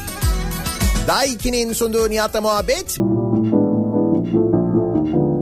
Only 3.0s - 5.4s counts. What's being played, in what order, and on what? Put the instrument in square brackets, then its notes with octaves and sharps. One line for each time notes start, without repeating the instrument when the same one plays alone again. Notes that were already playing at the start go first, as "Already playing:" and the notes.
Already playing: [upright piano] C2 A#2 G3
A#2 G3
A2
E3 G#3 B3 D4
A2
E3 G#3 B3 D4
A#1
A2 F3 A3
A#1
A2 F3 A3
D#2
D3 F3 G#3 B3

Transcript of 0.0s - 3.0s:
Daiki'nin sunduğu Nihat'la muhabbet.